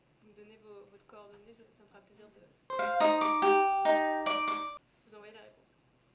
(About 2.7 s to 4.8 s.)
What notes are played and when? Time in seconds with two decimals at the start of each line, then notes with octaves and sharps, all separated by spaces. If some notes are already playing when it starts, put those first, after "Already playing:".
Already playing: C5
2.79 F5
3.00 D#4 D#6
3.21 D6
3.42 G4
3.85 D#4
4.26 D5 D6
4.48 D6